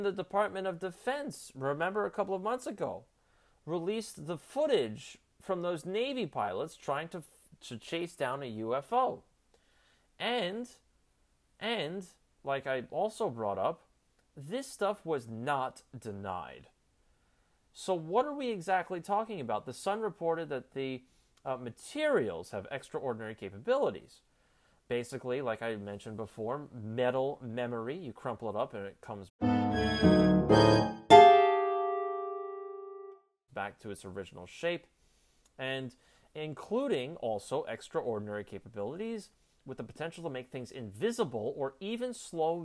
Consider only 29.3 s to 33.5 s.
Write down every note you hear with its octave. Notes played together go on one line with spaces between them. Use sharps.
G#2 B3 A4
D2 A3 G#6
D1 F#3 D#4
A2 D#4 G#4 C5 D5 G#5 G6
G4 G#4 F5 A5